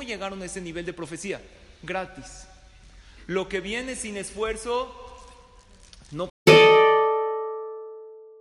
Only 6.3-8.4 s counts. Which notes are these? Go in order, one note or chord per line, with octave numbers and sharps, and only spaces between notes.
A4 D5 D#5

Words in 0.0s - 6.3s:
llegaron a ese nivel de profecía? Gratis. Lo que viene sin esfuerzo no